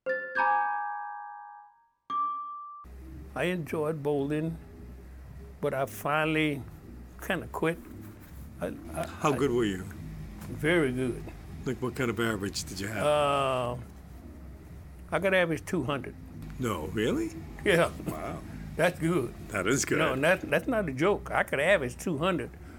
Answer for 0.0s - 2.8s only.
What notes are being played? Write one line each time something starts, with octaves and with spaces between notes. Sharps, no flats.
C5 A6
G#5 A#5 B5 D6 G6 G#6
D6